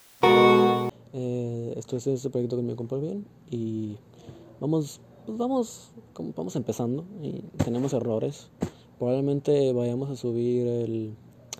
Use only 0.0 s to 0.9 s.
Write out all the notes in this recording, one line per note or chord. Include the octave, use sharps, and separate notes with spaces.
B2 G#3 F#4 A4 A#4